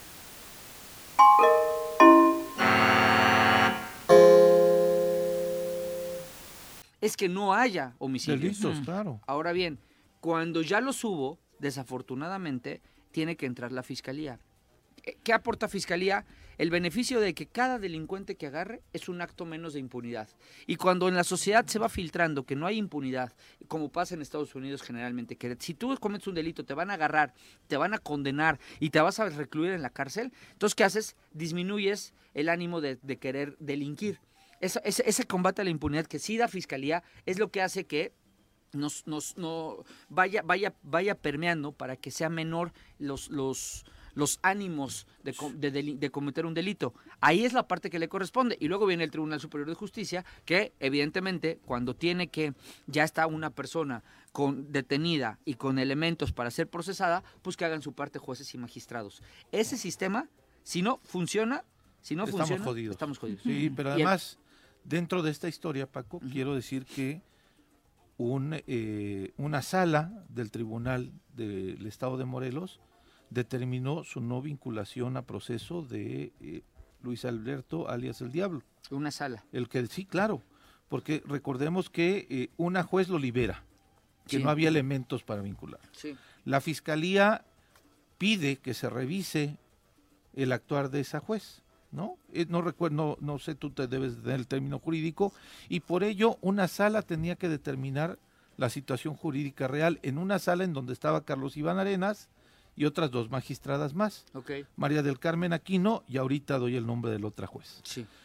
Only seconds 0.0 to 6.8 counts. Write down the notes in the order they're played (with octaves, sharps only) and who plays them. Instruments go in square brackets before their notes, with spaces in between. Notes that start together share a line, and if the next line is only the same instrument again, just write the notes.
[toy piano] G#5 C6 C#6
A4 A#4 D#5
C#4 E4 G4 D#5 A5 C6
[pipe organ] F#2 A2 C3 F#3 F6 F#6
[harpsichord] F3 G#3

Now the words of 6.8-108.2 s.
es que no haya homicidios. Delitos, claro. Ahora bien, cuando ya los hubo, desafortunadamente, tiene que entrar la fiscalía. ¿qué aporta Fiscalía? El beneficio de que cada delincuente que agarre es un acto menos de impunidad. Y cuando en la sociedad se va filtrando que no hay impunidad, como pasa en Estados Unidos generalmente, que si tú cometes un delito te van a agarrar, te van a condenar y te vas a recluir en la cárcel, entonces ¿qué haces? Disminuyes el ánimo de, querer delinquir. Eso- ese, ese combate a la impunidad que sí da Fiscalía es lo que hace que nos, nos no, vaya, vaya, vaya permeando para que sea menor los, los, los ánimos de, cometer un delito. Ahí es la parte que le corresponde. Y luego viene el Tribunal Superior de Justicia, que evidentemente cuando tiene que, ya está una persona con detenida y con elementos para ser procesada, pues que hagan su parte jueces y magistrados. Ese sistema, si no funciona, si no estamos funciona, jodidos. estamos jodidos. Sí, pero el- además, dentro de esta historia, Paco, quiero decir que un, eh, una sala del Tribunal del Estado de Morelos determinó su no vinculación a proceso de eh, Luis Alberto alias el Diablo. Una sala. El que sí, claro, porque recordemos que eh, una juez lo libera, que Sí. no había elementos para vincular. Sí. La fiscalía pide que se revise el actuar de esa juez, ¿no? Eh, no recuerdo, no, no sé, tú te debes de tener el término jurídico, y por ello una sala tenía que determinar la situación jurídica real en una sala en donde estaba Carlos Iván Arenas y otras dos magistradas más. María del Carmen Aquino, y ahorita doy el nombre de la otra juez Sí.